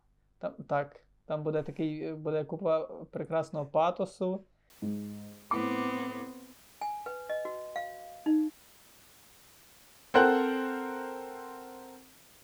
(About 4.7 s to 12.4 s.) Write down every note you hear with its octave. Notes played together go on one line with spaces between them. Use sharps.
G#2
A2 B3 C4 D6
G#5
B4
D#5
F#4
F5
D#4
C4 A4 A#4 C5 F#5 F#6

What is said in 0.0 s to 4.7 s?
Там, так, там буде такий, буде купа прекрасного патосу,